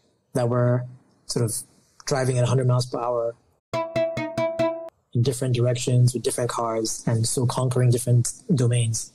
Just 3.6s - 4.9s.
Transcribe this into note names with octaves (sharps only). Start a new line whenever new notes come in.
E4
E4
D#4
E4
E4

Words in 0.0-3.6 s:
that were sort of driving at 100 miles per hour